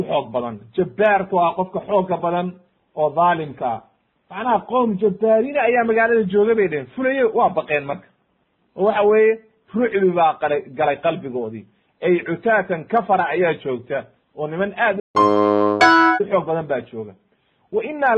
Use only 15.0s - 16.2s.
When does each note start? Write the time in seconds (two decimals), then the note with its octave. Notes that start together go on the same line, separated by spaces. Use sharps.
15.16 G#2 C6
15.81 E4 F#5 G#6